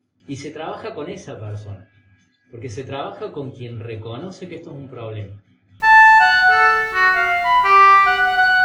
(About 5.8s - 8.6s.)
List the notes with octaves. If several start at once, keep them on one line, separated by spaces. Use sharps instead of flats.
A5
F#5
A4
F#4
F5
B5
G4
F#5
F#5
F#5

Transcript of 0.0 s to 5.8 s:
Y se trabaja con esa persona, porque se trabaja con quien reconoce que esto es un problema.